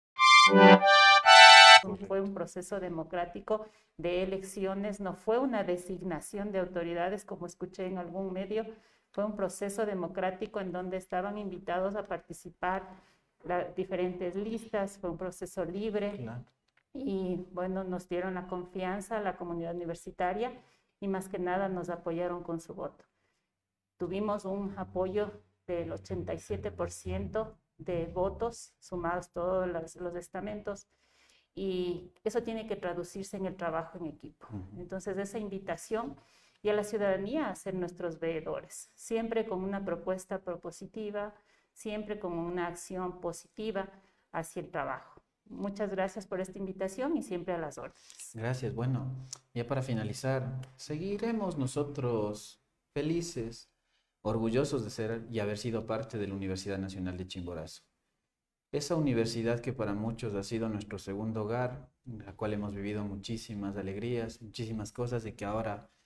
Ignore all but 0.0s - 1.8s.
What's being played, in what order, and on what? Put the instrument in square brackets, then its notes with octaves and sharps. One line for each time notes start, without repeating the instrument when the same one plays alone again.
[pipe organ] C6 D6
F#3 G3 D4 G4 B4
D5 G5
E5 F#5 G5 A5 E6 F#6